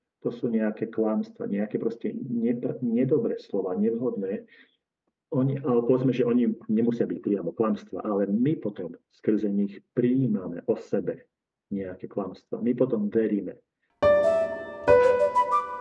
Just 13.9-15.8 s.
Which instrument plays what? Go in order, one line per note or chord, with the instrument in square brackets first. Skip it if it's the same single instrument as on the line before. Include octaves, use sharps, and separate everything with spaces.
[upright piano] D5
[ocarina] E5
[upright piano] B4 [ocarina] D5
[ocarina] C5
D5
B5
D6